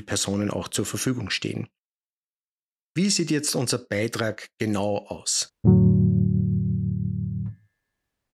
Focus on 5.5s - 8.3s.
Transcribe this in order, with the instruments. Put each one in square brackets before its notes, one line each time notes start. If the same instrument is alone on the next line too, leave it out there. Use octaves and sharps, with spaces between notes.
[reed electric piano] F2 A2 D3 F#3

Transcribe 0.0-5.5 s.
Personen auch zur Verfügung stehen. Wie sieht jetzt unser Beitrag genau aus?